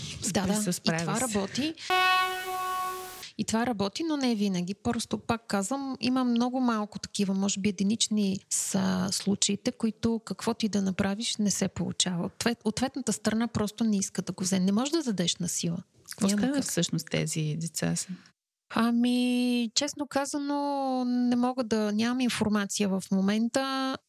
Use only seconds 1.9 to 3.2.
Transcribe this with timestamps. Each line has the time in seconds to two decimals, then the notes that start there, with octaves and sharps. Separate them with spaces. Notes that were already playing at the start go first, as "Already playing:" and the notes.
Already playing: F#4
2.44 F#4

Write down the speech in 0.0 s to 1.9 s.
Да, да. Се и това работи,